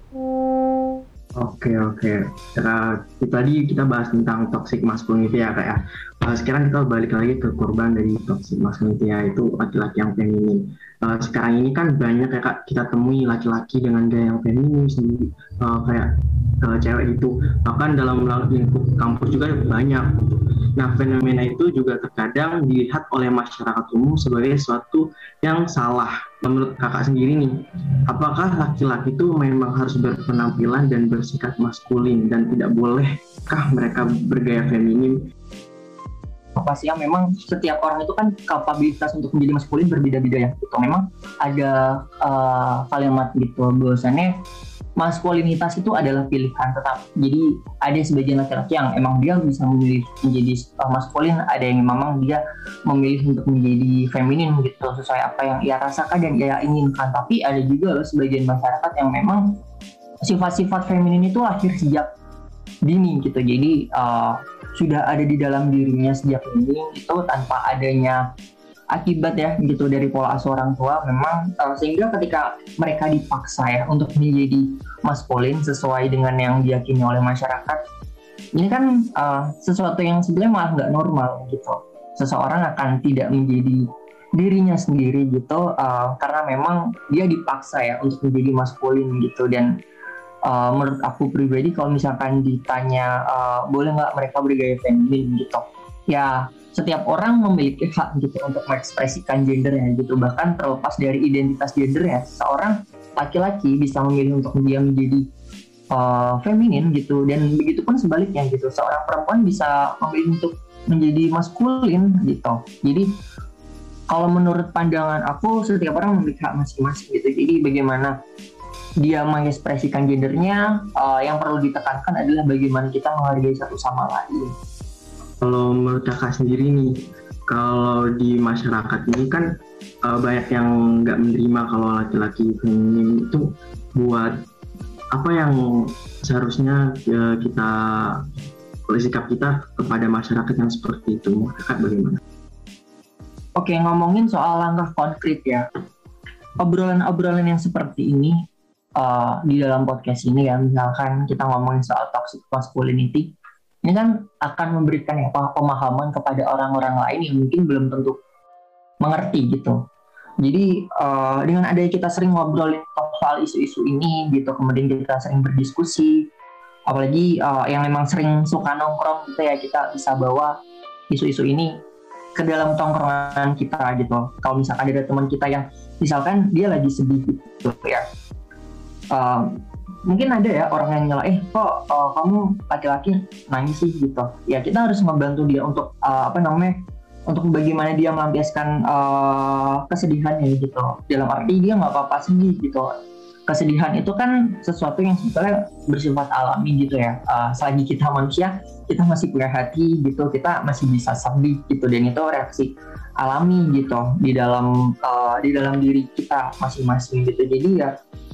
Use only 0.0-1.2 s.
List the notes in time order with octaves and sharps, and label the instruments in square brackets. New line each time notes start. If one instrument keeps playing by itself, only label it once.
[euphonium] C4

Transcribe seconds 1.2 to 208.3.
Oke oke. Nah, tadi kita bahas tentang toxic masculinity ya kak ya. Uh, sekarang kita balik lagi ke korban dari toxic masculinity yaitu laki-laki yang feminin. Uh, sekarang ini kan banyak ya kak kita temui laki-laki dengan gaya yang sendiri uh, kayak uh, cewek itu. Bahkan dalam lingkup kampus juga banyak. Nah fenomena itu juga terkadang dilihat oleh masyarakat umum sebagai suatu yang salah. Menurut kakak sendiri nih apakah laki-laki itu memang harus berpenampilan dan bersikap maskulin dan tidak bolehkah mereka bergaya feminin sih yang memang setiap orang itu kan kapabilitas untuk menjadi maskulin berbeda-beda ya. Gitu. Memang ada uh, kalimat gitu bahwasannya maskulinitas itu adalah pilihan tetap. Jadi ada sebagian laki-laki yang emang dia bisa memilih menjadi uh, maskulin, ada yang memang dia memilih untuk menjadi feminin gitu sesuai apa yang ia rasakan dan ia inginkan. Tapi ada juga loh sebagian masyarakat yang memang sifat-sifat feminin itu lahir sejak dini gitu. Jadi uh, sudah ada di dalam dirinya sejak dini itu tanpa adanya akibat ya gitu dari pola asuh orang tua memang uh, sehingga ketika mereka dipaksa ya untuk menjadi maskulin sesuai dengan yang diyakini oleh masyarakat ini kan uh, sesuatu yang sebenarnya malah nggak normal gitu. Seseorang akan tidak menjadi dirinya sendiri gitu uh, karena memang dia dipaksa ya untuk menjadi maskulin gitu. Dan uh, menurut aku pribadi kalau misalkan ditanya uh, boleh nggak mereka bergaya feminin gitu ya setiap orang memiliki hak gitu untuk mengekspresikan gendernya gitu. Bahkan terlepas dari identitas gendernya seorang laki-laki bisa memilih untuk dia menjadi uh, feminin gitu. Dan begitu pun sebaliknya gitu. Seorang perempuan bisa memilih untuk menjadi maskulin gitu. Jadi kalau menurut pandangan aku setiap orang memiliki hak masing-masing gitu. Jadi bagaimana dia mengekspresikan gendernya uh, yang perlu ditekankan adalah bagaimana kita menghargai satu sama lain kalau menurut kakak sendiri nih kalau di masyarakat ini kan uh, banyak yang nggak menerima kalau laki-laki feminin itu buat apa yang seharusnya ya, kita oleh sikap kita kepada masyarakat yang seperti itu kakak bagaimana? Oke ngomongin soal langkah konkret ya obrolan-obrolan yang seperti ini uh, di dalam podcast ini ya misalkan kita ngomongin soal toxic masculinity ini kan akan memberikan ya, pemahaman kepada orang-orang lain yang mungkin belum tentu mengerti gitu. Jadi uh, dengan adanya kita sering ngobrolin soal isu-isu ini gitu, kemudian kita sering berdiskusi, apalagi uh, yang memang sering suka nongkrong gitu ya kita bisa bawa isu-isu ini ke dalam tongkrongan kita gitu. Kalau misalkan ada teman kita yang misalkan dia lagi sedih gitu ya, uh, mungkin ada ya orang yang nyala eh kok uh, kamu laki-laki nangis sih? Gitu. Ya kita harus membantu dia untuk uh, apa namanya untuk bagaimana dia melampiaskan uh, kesedihannya gitu. Dalam arti dia nggak apa-apa sedih gitu. Kesedihan itu kan sesuatu yang sebetulnya bersifat alami gitu ya. Uh, selagi kita manusia kita masih punya hati gitu kita masih bisa sedih gitu. Dan itu reaksi alami gitu di dalam uh, di dalam diri kita masing-masing gitu. Jadi ya